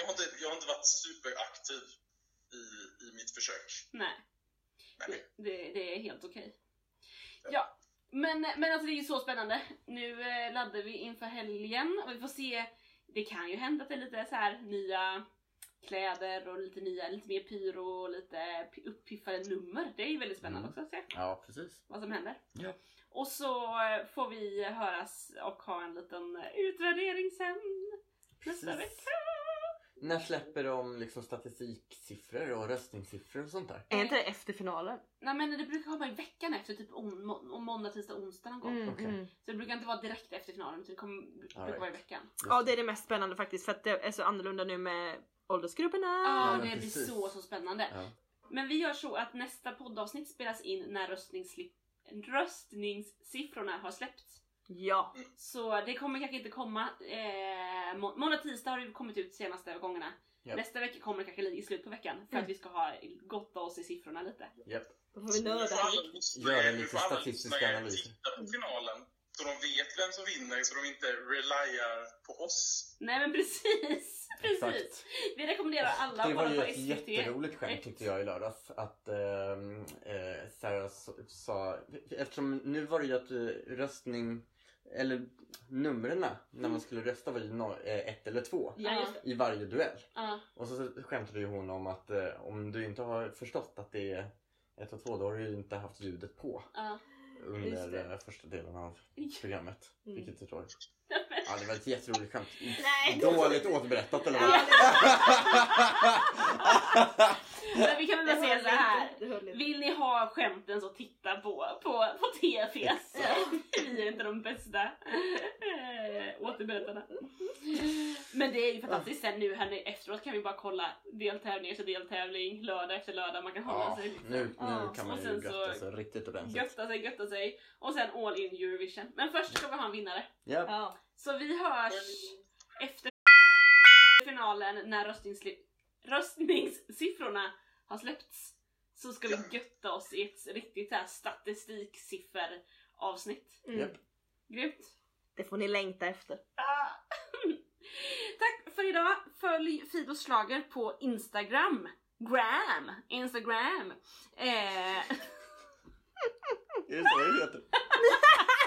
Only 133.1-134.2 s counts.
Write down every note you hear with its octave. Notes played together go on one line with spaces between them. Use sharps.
F6 B6 D#7
F#6 C#7 F#7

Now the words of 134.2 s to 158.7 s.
finalen när röstningsli- röstningssiffrorna har släppts. så ska vi götta oss i ett riktigt här statistiksiffer avsnitt. Mm. Japp. Grymt! Det får ni längta efter. Tack för idag! Följ Fidos Schlager på Instagram. Gram! Instagram! Eh, Är det så det heter?